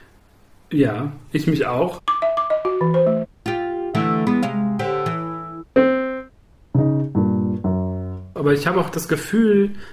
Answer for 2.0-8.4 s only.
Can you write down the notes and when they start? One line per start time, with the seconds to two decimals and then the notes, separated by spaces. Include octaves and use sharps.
2.08 D6
2.22 E5
2.37 D6
2.50 D#5
2.65 F#4
2.81 E3
2.94 C5
3.07 A3
3.46 F4 G4
3.95 D3 E3 A3
4.27 E3 G#3 B3
4.43 C3 G#3 F5
4.79 D3 G4 C5
5.06 E3
5.76 C4
6.75 C#3 D#4
7.15 G2 A#2
7.64 F#2